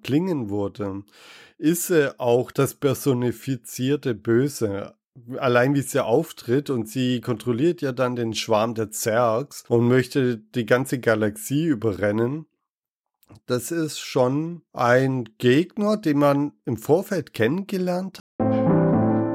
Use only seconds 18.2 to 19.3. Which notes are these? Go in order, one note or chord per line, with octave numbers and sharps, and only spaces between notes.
A2 C4
E3 G3 D4
A2 D4
E4
D4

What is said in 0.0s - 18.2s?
Klingen wurde, ist sie auch das personifizierte Böse. Allein wie sie auftritt und sie kontrolliert ja dann den Schwarm der Zergs und möchte die ganze Galaxie überrennen. Das ist schon ein Gegner, den man im Vorfeld kennengelernt